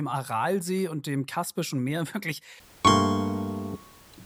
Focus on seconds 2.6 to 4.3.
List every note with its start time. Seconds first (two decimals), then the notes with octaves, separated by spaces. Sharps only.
2.85 G2 A3 A#3 C6 C#6